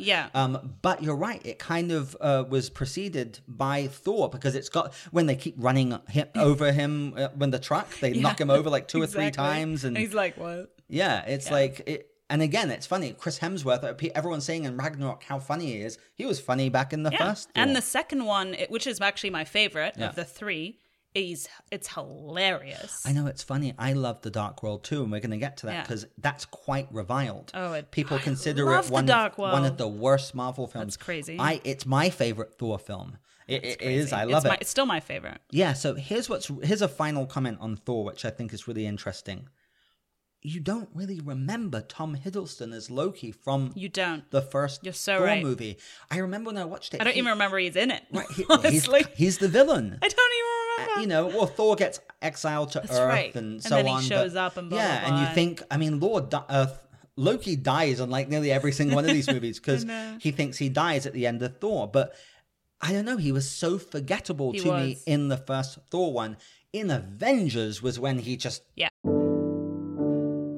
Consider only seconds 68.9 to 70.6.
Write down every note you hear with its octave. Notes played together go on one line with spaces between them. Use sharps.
G2 E3 B3 D4 A4
D3 A3 D4 F#4